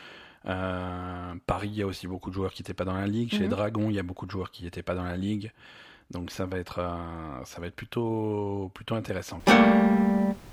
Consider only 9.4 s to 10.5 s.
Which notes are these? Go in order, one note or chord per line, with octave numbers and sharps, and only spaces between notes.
G3 A3 A#3 F#5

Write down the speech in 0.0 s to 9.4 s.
Euh, Paris, il y a aussi beaucoup de joueurs qui n'étaient pas dans la ligue. Chez Mhm. Dragon, il y a beaucoup de joueurs qui n'étaient pas dans la ligue. Donc ça va être, euh, ça va être plutôt, plutôt intéressant.